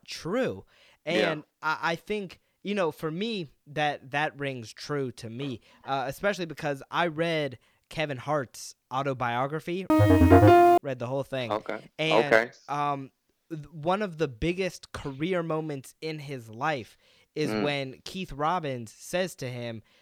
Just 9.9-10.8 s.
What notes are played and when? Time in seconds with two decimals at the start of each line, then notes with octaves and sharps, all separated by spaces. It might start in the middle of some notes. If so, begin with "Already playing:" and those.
Already playing: D#4
9.99 G#2
10.09 F#2
10.20 F2
10.30 F#2 F4
10.42 G#2
10.47 F4